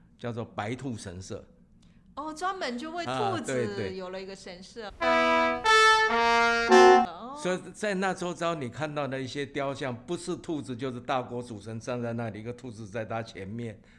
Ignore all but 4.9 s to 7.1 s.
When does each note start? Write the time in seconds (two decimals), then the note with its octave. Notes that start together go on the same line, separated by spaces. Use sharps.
5.02 B3 E4
5.65 A4
6.09 A#3
6.69 A#3 C4 F#4 A5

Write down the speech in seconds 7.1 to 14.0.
哦，所以在那周遭你看到的一些雕像，不是兔子就是大国主神站在那里，一个兔子在它前面